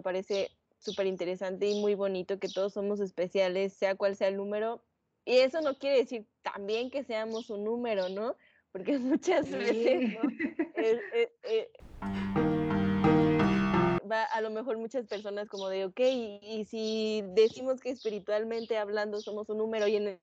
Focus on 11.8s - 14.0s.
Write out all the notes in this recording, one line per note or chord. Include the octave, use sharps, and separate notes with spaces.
G2
D#3 A#3
G2
D#3 A#3
C2
C3 F3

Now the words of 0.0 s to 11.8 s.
parece súper interesante y muy bonito, que todos somos especiales, sea cual sea el número, y eso no quiere decir también que seamos un número, ¿no? Porque muchas veces ¿no? Eh, eh,